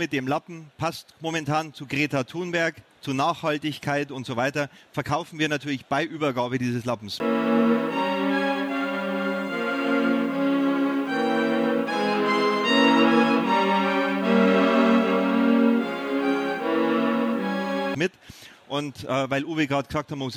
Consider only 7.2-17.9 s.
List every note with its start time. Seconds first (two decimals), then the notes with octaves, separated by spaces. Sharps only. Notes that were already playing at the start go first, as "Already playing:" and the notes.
Already playing: E3 A#3 C#4
7.91 G3 C#4 A#5
8.31 G#5
8.70 G3 C#4 F5
9.10 F5
9.49 F3 A#3 C#4
10.28 F3 G#3 C#4
11.07 E3 A#3 C#4 G5
11.86 E3 G#3 C4 G#5
12.26 C6
12.65 E3 A#3 C#4 A#5
13.05 G#5
13.44 G3 C#4 A#5
13.84 G5
14.23 G3 A#3 C#4 E5
15.02 G3 A#3 C#4
15.81 F3 G#3 C#4 F5
16.21 G5
16.60 E3 A#3 C#4
17.39 G3 C#4 G#5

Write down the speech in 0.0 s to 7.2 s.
mit dem Lappen passt momentan zu Greta Thunberg, zu Nachhaltigkeit und so weiter. Verkaufen wir natürlich bei Übergabe dieses Lappens